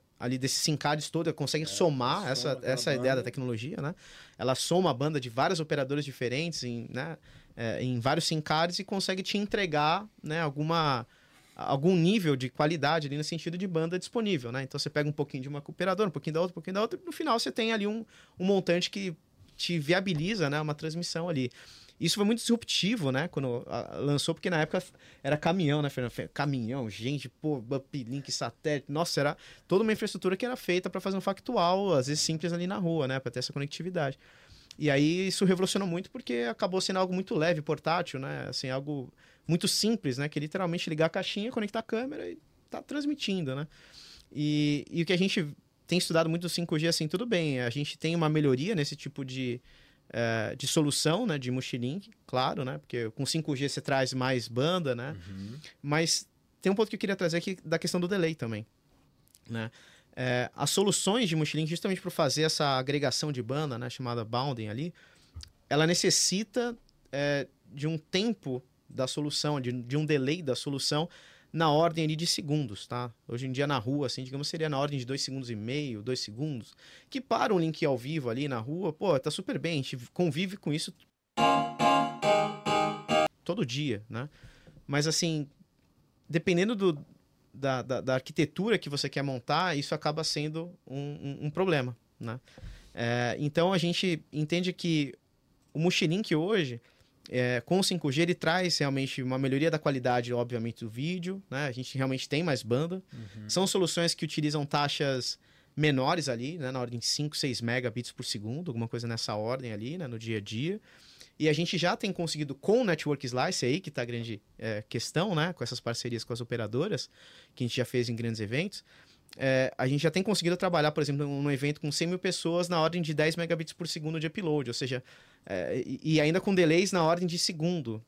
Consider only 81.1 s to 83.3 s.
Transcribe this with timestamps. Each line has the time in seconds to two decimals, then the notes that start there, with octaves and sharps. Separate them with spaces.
81.37 D#3 A#3 C#4 F4
81.79 D#3 A#3 C#4 F4
82.23 D#3 G#3 D#4 G4
82.66 D#3 G#3 D#4 G4
83.09 D#3 A#3 D#4 G4